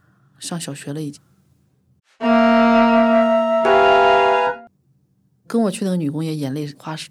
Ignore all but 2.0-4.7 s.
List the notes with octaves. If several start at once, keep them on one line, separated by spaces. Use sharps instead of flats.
A#3 E5 A#5
G4 B4 F5 G#5 A#5